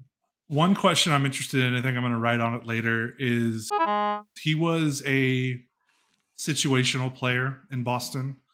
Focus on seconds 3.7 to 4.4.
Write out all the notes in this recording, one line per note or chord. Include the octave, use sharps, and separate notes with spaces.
G#4
E4
G#3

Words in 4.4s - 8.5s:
he was a situational player in Boston.